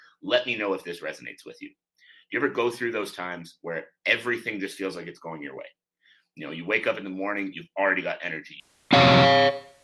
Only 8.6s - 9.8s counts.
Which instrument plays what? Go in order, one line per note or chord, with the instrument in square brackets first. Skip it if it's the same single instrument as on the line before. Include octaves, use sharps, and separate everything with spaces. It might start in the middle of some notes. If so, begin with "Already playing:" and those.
[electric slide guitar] F2 C3 F#3 C4 C#5 F5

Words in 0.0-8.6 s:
let me know if this resonates with you. You ever go through those times where everything just feels like it's going your way? You know, you wake up in the morning, you've already got energy.